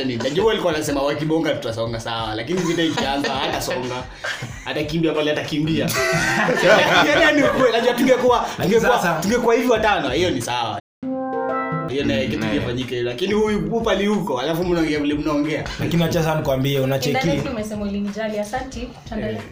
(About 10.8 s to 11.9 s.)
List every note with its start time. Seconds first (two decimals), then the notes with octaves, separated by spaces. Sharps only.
11.03 C4
11.33 A#4
11.49 E5
11.72 E3